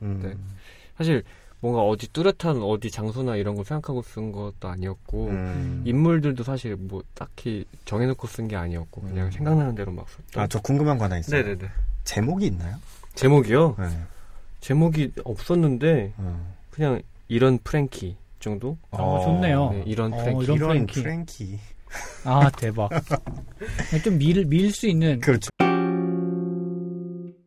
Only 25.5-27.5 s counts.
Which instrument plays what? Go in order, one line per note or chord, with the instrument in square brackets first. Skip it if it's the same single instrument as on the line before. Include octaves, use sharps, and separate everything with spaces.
[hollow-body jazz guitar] F3 C#4 F#4 G4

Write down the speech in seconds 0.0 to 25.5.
음. 네. 사실 뭔가 어디 뚜렷한 어디 장소나 이런 걸 생각하고 쓴 것도 아니었고 음. 인물들도 사실 뭐 딱히 정해놓고 쓴 게 아니었고 그냥 음. 생각나는 대로 막 썼던. 아, 저 궁금한 거 하나 있어요. 네네네. 제목이 있나요? 제목이요? 네. 제목이 없었는데 어. 그냥 이런 프랭키 정도? 어, 좋네요. 네, 이런 어, 프랭키. 이런 이런 프랭키. 프랭키. 아 대박. 좀 밀 밀 수 있는 그렇죠.